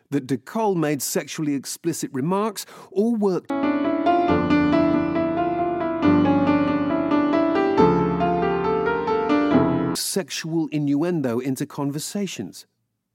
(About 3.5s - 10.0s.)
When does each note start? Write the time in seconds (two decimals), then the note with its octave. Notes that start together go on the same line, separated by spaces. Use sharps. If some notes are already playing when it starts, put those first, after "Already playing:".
Already playing: C#4 E4
3.63 D4
3.84 E4
4.06 F4
4.28 G1 F2 D3 F3 D4
4.50 D4
4.72 E4
4.94 D4
5.15 E4
5.37 F4
5.59 F4
5.80 E4
6.02 G1 G2 F3 D4
6.25 C#4
6.47 D4
6.68 D4
6.90 E4
7.11 D4
7.33 E4
7.55 G4
7.77 D2 C#3 F3 A4
7.99 A4
8.20 F4
8.42 G4
8.64 A4
8.86 A#4
9.07 A4
9.29 D4
9.51 F1 F2 C#3 E4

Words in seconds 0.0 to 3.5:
that da Col made sexually explicit remarks or worked